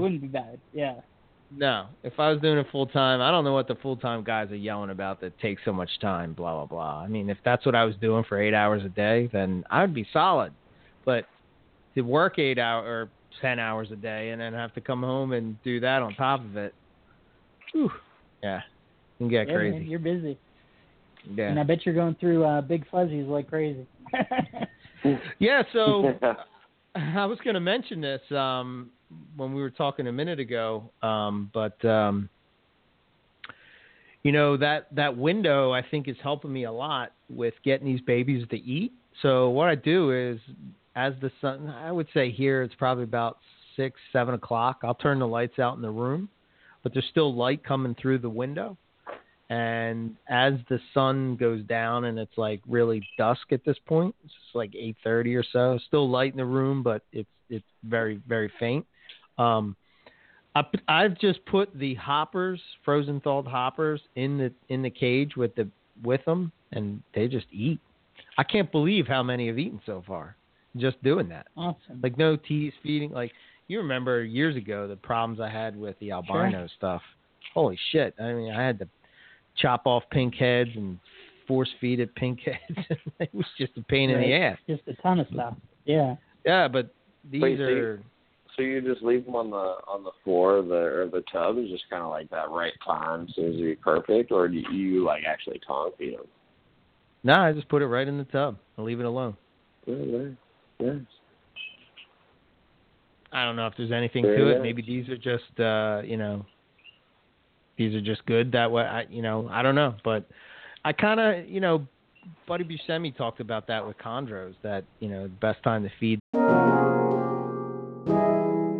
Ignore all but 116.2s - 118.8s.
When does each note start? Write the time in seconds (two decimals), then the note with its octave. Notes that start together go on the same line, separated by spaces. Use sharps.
116.34 B3 C#4 A#4 D#5
116.48 C3 F3 A#3 F4 F#4 A#4
116.67 G#4
117.11 G4
118.06 E3 G3 E4 G#4 D#5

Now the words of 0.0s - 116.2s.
It wouldn't be bad. Yeah. No, if I was doing it full time, I don't know what the full time guys are yelling about that takes so much time. Blah blah blah. I mean, if that's what I was doing for eight hours a day, then I would be solid. But to work eight hour or ten hours a day and then have to come home and do that on top of it, whew, yeah, it can get yeah, man, crazy. you're busy. Yeah, And I bet you're going through uh, big fuzzies like crazy. yeah. So I was going to mention this um, when we were talking a minute ago, um, but um, you know that that window I think is helping me a lot with getting these babies to eat. So what I do is as the sun, I would say here it's probably about six, seven o'clock. I'll turn the lights out in the room, but there's still light coming through the window. And as the sun goes down and it's like really dusk at this point, it's like eight thirty or so. Still light in the room, but it's it's very very faint. Um, I, I've just put the hoppers, frozen thawed hoppers, in the in the cage with the with them, and they just eat. I can't believe how many have eaten so far. Just doing that, Awesome. like no tease feeding. Like you remember years ago the problems I had with the albino stuff. Holy shit! I mean, I had to chop off pink heads and force feed it pink heads. it was just a pain in the ass. Just a ton of stuff. Yeah. Yeah, but these Wait, so you- are. So you just leave them on the on the floor of the or the tub is just kind of like that right time seems to be perfect, or do you like actually tongue feed them? No, I just put it right in the tub and leave it alone. Yeah, yeah, yeah. I don't know if there's anything to it. Maybe these are just uh, you know these are just good that way. I you know, I don't know. But I kinda you know, Buddy Buscemi talked about that with chondros, that, you know, the best time to feed